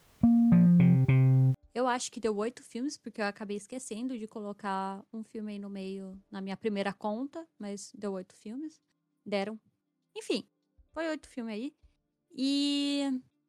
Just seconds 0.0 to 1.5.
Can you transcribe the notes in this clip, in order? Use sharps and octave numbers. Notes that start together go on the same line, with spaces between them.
A#3
F3
C3
C3